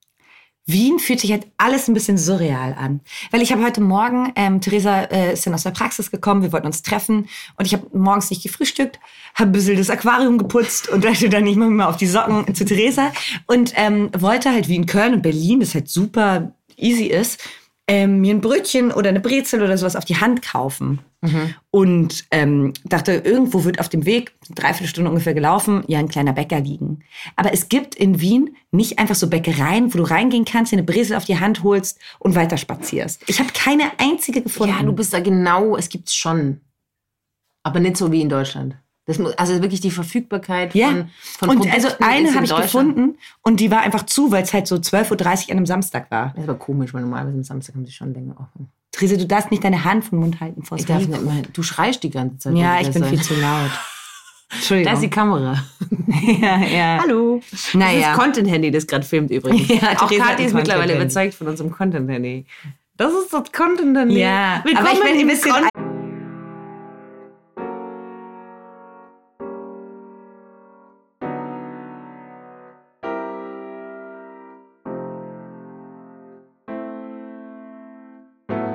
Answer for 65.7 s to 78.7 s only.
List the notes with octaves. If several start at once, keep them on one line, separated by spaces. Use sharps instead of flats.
C3 E3 G#3
F#3 A#3 C#4 F#4 A4
G3 A#3 C#4
D3 F#3 B3 D#4
G3 C4 E4 G4 A#4
C3 F3 A3 C4 D#4
A3 C4 E4
A2 F#3 B3 E4 A4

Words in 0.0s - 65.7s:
Wien fühlt sich halt alles ein bisschen surreal an. Weil ich habe heute Morgen, ähm, Theresa äh, ist dann aus der Praxis gekommen, wir wollten uns treffen und ich habe morgens nicht gefrühstückt, habe ein bisschen das Aquarium geputzt und dachte dann, ich mache mal auf die Socken zu Theresa und ähm, wollte halt wie in Köln und Berlin, das halt super easy ist, ähm, mir ein Brötchen oder eine Brezel oder sowas auf die Hand kaufen. Und ähm, dachte, irgendwo wird auf dem Weg, dreiviertel Stunde ungefähr gelaufen, ja ein kleiner Bäcker liegen. Aber es gibt in Wien nicht einfach so Bäckereien, wo du reingehen kannst, dir eine Brezel auf die Hand holst und weiter spazierst. Ich habe keine einzige gefunden. Ja, du bist da genau, es gibt's schon. Aber nicht so wie in Deutschland. Das muss, also wirklich die Verfügbarkeit ja. von, von und Produkten also eine in habe ich gefunden und die war einfach zu, weil es halt so 12.30 Uhr an einem Samstag war. Das ist aber komisch, weil normalerweise am Samstag haben sie schon länger offen. Therese, du darfst nicht deine Hand vom Mund halten vor Ich darf nicht mal, du schreist die ganze Zeit. Ja, ich bin das viel zu laut. Entschuldigung. Da ist die Kamera. ja, ja. Hallo. Naja. Das ist Content-Handy, das gerade filmt übrigens. Ja, Auch Kathi ist mittlerweile überzeugt von unserem Content-Handy. Das ist das Content-Handy. Ja, Willkommen aber ich bin ein bisschen Content.